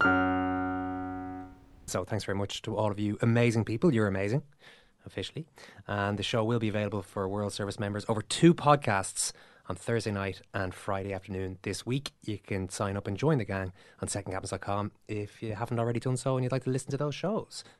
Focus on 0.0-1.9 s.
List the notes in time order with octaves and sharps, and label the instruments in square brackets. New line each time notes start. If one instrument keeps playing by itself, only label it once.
[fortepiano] F#2 F6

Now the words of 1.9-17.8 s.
So thanks very much to all of you amazing people. You're amazing, officially. And the show will be available for World Service members over two podcasts on Thursday night and Friday afternoon this week. You can sign up and join the gang on secondcaptains.com if you haven't already done so and you'd like to listen to those shows.